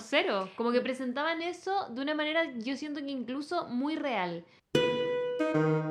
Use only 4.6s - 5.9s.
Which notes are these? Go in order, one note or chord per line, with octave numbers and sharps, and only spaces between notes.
B4
D#4
D#3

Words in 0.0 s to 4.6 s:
cero. Como que presentaban eso de una manera, yo siento que incluso muy real.